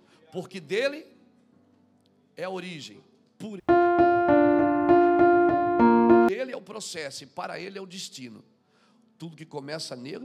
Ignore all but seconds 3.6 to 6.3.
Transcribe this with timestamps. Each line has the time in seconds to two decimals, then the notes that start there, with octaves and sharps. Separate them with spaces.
3.69 F4
3.99 F4
4.28 D4
4.59 F4
4.89 F4
5.19 F4
5.49 F4
5.79 A#3
6.10 F4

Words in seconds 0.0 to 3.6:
Porque dele é a origem, por